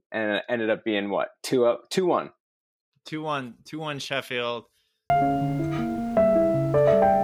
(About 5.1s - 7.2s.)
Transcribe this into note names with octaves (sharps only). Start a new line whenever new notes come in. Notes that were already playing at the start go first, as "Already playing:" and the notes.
Already playing: D3 F5
C#4
D3
E4
A#3
A#3
G3 E5
E4
C#3
A4 D5
E5
G3
G5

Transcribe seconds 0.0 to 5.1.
and it ended up being what two up, two one. two one two one Sheffield.